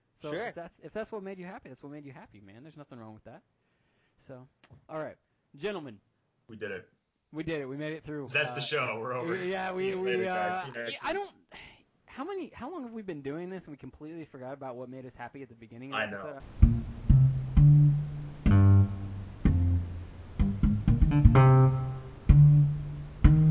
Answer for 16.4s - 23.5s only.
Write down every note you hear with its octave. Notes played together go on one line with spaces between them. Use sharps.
A#2
C3
D3
G#2
G2
F2
G2
G#2
A#2
D#3
D3
A#2
C3
D3
D#3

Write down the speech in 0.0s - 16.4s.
So Sure. if that's if that's what made you happy, that's what made you happy, man. There's nothing wrong with that. So, all right, gentlemen, We did it. we did it. We made it through. That's Uh, the show. We're over. Yeah, See we you we uh, See you next I don't. How many? How long have we been doing this and we completely forgot about what made us happy at the beginning? Of I the know.